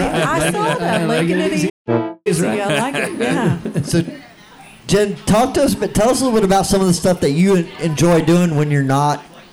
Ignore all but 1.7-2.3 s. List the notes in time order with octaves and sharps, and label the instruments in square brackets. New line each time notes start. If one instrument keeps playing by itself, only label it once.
[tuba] A#2 [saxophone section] F3 A3 E4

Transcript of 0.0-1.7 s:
I saw that. Making it easy.